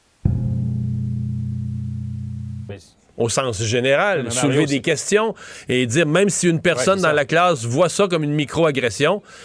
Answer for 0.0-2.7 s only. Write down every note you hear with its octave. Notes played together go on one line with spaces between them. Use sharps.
F#2 B2 F3 G#3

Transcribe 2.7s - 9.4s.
Ouais, Au sens général, soulever des questions et dire même si une personne dans la classe voit ça comme une micro-agression,